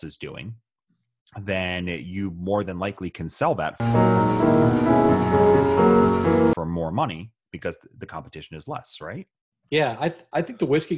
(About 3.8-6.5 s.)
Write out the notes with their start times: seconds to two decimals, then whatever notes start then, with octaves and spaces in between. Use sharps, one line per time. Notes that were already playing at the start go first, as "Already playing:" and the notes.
Already playing: A#2
3.93 F#3 A#3 D#4
4.16 G#2
4.39 D#3 A#3 E4
4.62 B2
4.86 G#3 C#4 E4
5.09 F#2
5.31 C#3 G#3 C#4
5.54 C#3
5.77 F#3 A#3
6.01 F#2
6.24 E3 A#3